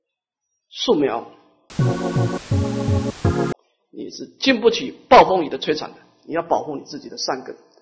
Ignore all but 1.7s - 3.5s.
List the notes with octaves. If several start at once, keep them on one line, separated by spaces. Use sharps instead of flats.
B2 F3 A#3 C#4 F#4
A#2
F#2 A#2 G#3 C#4
F#2
F2 C#3 F3 A#3 F4 G#4